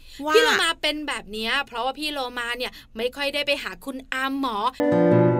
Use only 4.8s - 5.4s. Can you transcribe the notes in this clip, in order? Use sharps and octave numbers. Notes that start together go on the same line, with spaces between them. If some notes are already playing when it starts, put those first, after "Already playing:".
Already playing: B3 D4
F3
B2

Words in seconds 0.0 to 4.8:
ว่าพี่เรามาเป็นแบบเนี้ยเพราะว่าพี่โลมาเนี่ยไม่ค่อยได้ไปหาคุณอาหมอ